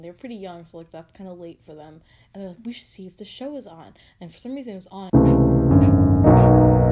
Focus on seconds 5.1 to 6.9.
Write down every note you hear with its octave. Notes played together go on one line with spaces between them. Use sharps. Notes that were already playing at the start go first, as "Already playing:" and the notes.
C#2 C3 E3 A3
G#1 F#2 D3
B1 B2 F#3 A#3 D#4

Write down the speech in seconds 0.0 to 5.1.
they were pretty young so like that's kind of late for them and they're like we should see if the show is on and for some reason it was on